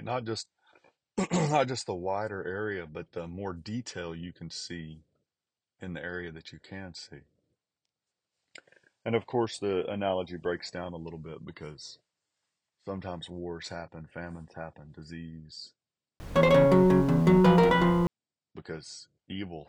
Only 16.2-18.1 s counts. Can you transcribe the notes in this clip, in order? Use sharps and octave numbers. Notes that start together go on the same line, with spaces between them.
E2 C#5
C5
C#3 C#5
F#3
C#3
E2
F#3
F3 B4
A#4
F2
B4
F3